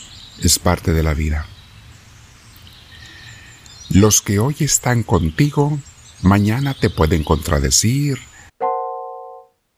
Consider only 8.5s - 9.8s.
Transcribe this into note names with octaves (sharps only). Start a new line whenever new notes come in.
A#4 C5 F#5 A5 C6